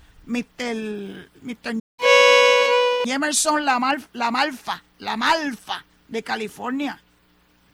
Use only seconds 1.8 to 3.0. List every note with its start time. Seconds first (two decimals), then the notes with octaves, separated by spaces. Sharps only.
2.01 B4 C#5
2.67 B4